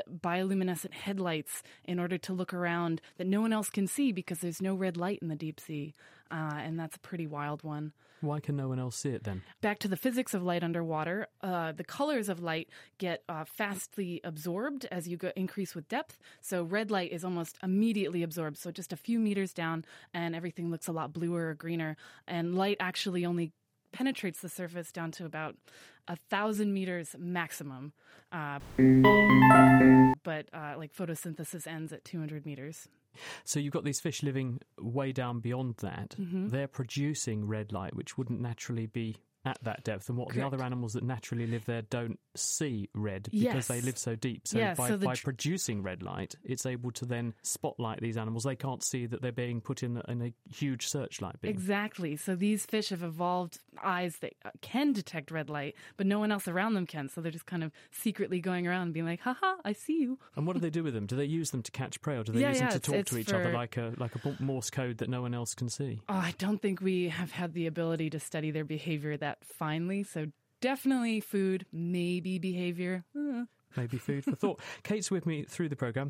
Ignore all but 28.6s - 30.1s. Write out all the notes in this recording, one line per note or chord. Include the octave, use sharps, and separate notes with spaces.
C3
G#3 B5
C3 C6
A5
E5
C3 F5
A5
C3